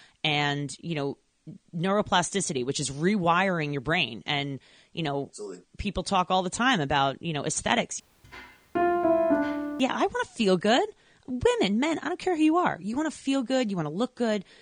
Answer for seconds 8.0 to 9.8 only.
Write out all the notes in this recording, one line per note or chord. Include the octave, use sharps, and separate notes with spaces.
F4
E4
D4